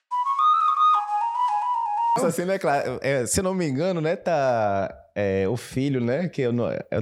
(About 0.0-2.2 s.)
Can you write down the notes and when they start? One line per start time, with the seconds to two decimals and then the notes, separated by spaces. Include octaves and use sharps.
0.11 B5
0.25 C#6
0.39 D#6
0.53 E6
0.60 D#6
0.68 C#6
0.77 D#6
0.94 G#5
1.08 G#5
1.21 A#5
1.35 B5
1.48 G#5
1.62 B5
1.74 A#5
1.86 G#5
1.97 A#5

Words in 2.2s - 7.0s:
Essa cena é clara. É, se não me engano, né, tá é, o filho, né, que eu não, eu